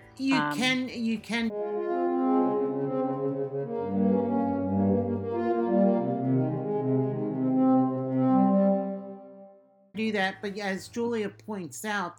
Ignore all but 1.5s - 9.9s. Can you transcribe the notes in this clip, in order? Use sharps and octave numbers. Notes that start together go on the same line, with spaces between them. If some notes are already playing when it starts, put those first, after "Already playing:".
Already playing: G#3
F4
F4
C4
C4
G#3
C#3
C#3
C#3
C4
C#3
C#3
C#3
C#3
A#3
G2
A#3
C#4
C#4
G2
G2
A#3
A#3
A#3
A#3
F4
A#3
G3
A#3
C3
C3
D#3
G#3
G#3
C3
G#3
D#3
C3
C4
C4
C3
C3
C3
C4
G3
G3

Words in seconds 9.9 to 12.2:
do that, but as Julia points out,